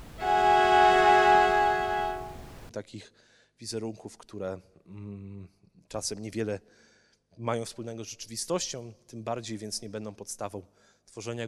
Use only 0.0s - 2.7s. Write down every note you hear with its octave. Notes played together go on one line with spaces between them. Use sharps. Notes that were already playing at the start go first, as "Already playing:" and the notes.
F#4 G#4 E5 F#5 G#5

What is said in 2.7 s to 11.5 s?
takich wizerunków, które mm, czasem niewiele mają wspólnego z rzeczywistością, tym bardziej więc nie będą podstawą tworzenia